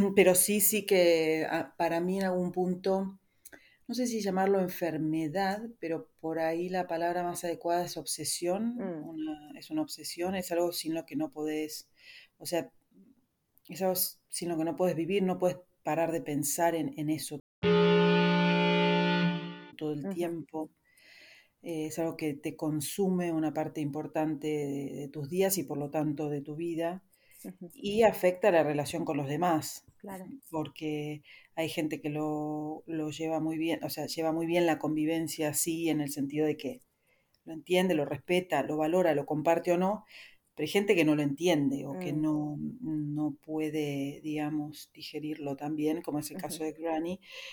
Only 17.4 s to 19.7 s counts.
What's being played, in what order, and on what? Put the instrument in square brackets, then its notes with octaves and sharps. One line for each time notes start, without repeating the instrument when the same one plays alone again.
[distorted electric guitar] F3 [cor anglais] D4 [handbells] G#4